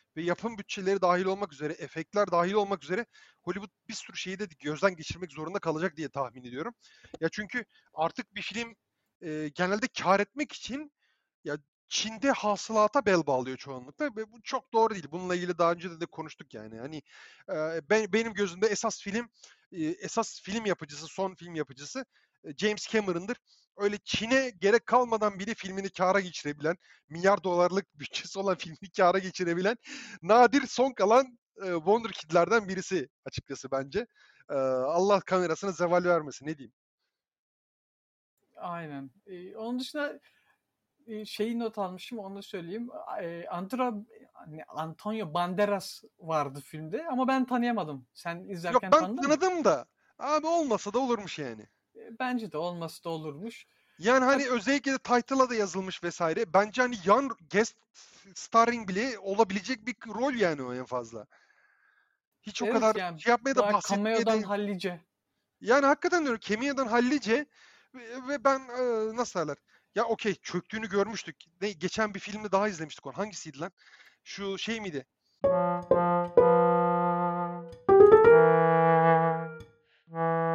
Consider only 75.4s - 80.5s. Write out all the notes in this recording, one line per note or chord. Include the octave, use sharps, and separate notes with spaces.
F3 C#5
F3 C5
F3 B4
G4
G#4
A4
E3 A#4
E3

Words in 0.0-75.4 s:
ve yapım bütçeleri dahil olmak üzere, efektler dahil olmak üzere Hollywood bir sürü şeyi de gözden geçirmek zorunda kalacak diye tahmin ediyorum. Ya çünkü artık bir film e, genelde kar etmek için Çin'de hasılata bel bağlıyor çoğunlukla ve bu çok doğru değil. Bununla ilgili daha önce de, de konuştuk yani. Hani e, ben benim gözümde esas film e, esas film yapıcısı, son film yapıcısı e, James Cameron'dır. Öyle Çin'e gerek kalmadan bile filmini kâra geçirebilen, milyar dolarlık bütçesi olan filmini kâra geçirebilen nadir son kalan e, Wonderkid'lerden birisi açıkçası bence. E, Allah kamerasına zeval vermesin ne diyeyim. Aynen. Ee, onun dışında şeyi not almışım onu söyleyeyim. E, Andra, Antonio Banderas vardı filmde ama ben tanıyamadım. Sen izlerken Yok ben tanıdın tanıdım mı? da. Abi olmasa da olurmuş yani. E, Bence de olması da olurmuş. Yani hani özellikle de title'a da yazılmış vesaire. Bence hani yan guest starring bile olabilecek bir rol yani o en fazla. Hiç o Evet, kadar yani şey yapmaya da bahsetmeye cameo'dan de... hallice. Yani hakikaten diyorum Kemia'dan hallice ve, ve ben e, nasıl derler? Ya okey çöktüğünü görmüştük. Ne, geçen bir filmde daha izlemiştik onu. Hangisiydi lan? Şu şey miydi?